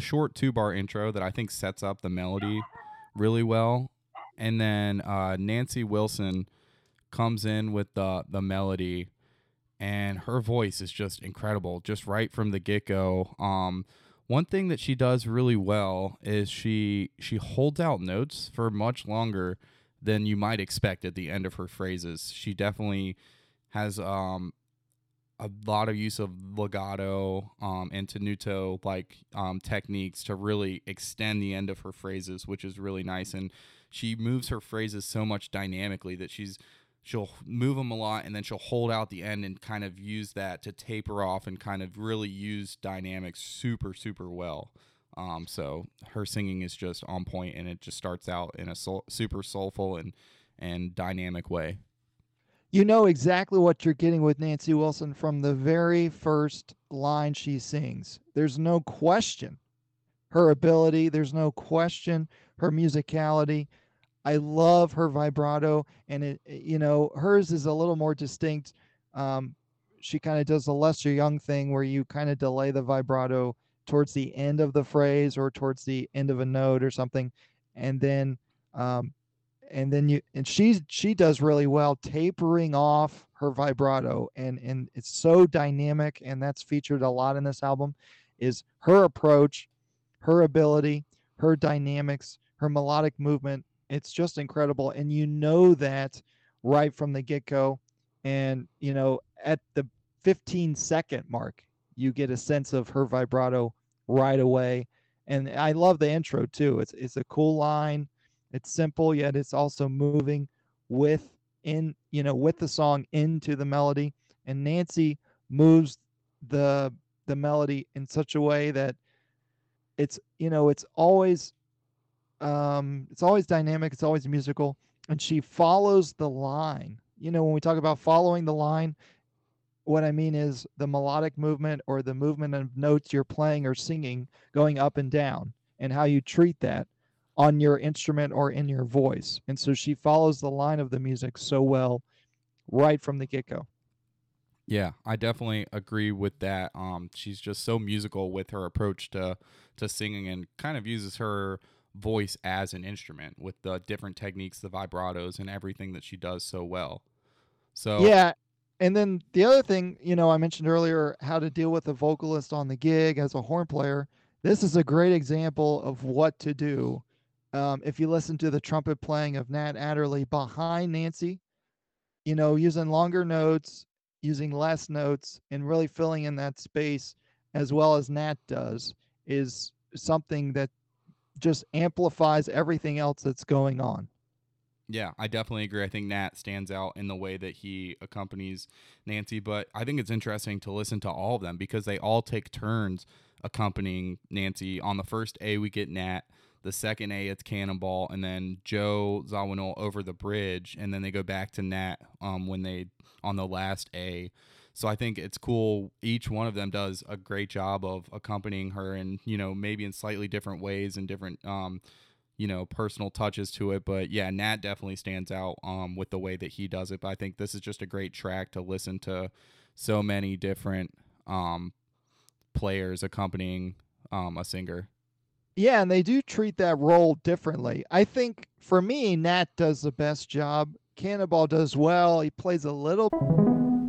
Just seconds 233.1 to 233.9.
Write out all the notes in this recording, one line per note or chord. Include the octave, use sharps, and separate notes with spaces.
E4
C#3
E3
G#3
B3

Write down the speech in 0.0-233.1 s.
short two bar intro that I think sets up the melody really well, and then uh, Nancy Wilson comes in with the the melody and her voice is just incredible just right from the get-go um, one thing that she does really well is she she holds out notes for much longer than you might expect at the end of her phrases she definitely has um, a lot of use of legato um, and tenuto like um, techniques to really extend the end of her phrases, which is really nice. And she moves her phrases so much dynamically that she's she'll move them a lot and then she'll hold out the end and kind of use that to taper off and kind of really use dynamics super super well. Um, so her singing is just on point and it just starts out in a super soulful and and dynamic way. You know exactly what you're getting with Nancy Wilson from the very first line she sings. There's no question her ability there's no question her musicality I love her vibrato, and it, you know, hers is a little more distinct. Um, she kind of does the Lester Young thing where you kind of delay the vibrato towards the end of the phrase or towards the end of a note or something, and then, um, and then you and she she does really well tapering off her vibrato, and and it's so dynamic, and that's featured a lot in this album. Is her approach, her ability, her dynamics, her melodic movement it's just incredible. And you know that right from the get go. And, you know, at the 15 second mark, you get a sense of her vibrato right away. And I love the intro too. It's it's a cool line. It's simple, yet it's also moving with in you know with the song into the melody. And Nancy moves the the melody in such a way that it's you know it's always um, it's always dynamic. It's always musical, and she follows the line. You know, when we talk about following the line, what I mean is the melodic movement or the movement of notes you're playing or singing going up and down, and how you treat that on your instrument or in your voice. And so she follows the line of the music so well right from the get go. Yeah, I definitely agree with that. Um, she's just so musical with her approach to to singing and kind of uses her voice as an instrument with the different techniques, the vibratos, and everything that she does so well. So yeah, and then the other thing, you know, I mentioned earlier how to deal with a vocalist on the gig as a horn player. This is a great example of what to do. Um, if you listen to the trumpet playing of Nat Adderley behind Nancy, you know, using longer notes, using less notes, and really filling in that space as well as Nat does is something that just amplifies everything else that's going on. Yeah, I definitely agree. I think Nat stands out in the way that he accompanies Nancy, but I think it's interesting to listen to all of them because they all take turns accompanying Nancy. On the first A, we get Nat. The second A, it's Cannonball, and then Joe Zawinul over the bridge, and then they go back to Nat um, when they on the last A. So I think it's cool. Each one of them does a great job of accompanying her, and you know maybe in slightly different ways and different um, you know personal touches to it. But yeah, Nat definitely stands out um, with the way that he does it. But I think this is just a great track to listen to so many different um, players accompanying um, a singer. Yeah, and they do treat that role differently. I think for me, Nat does the best job. Cannonball does well. He plays a little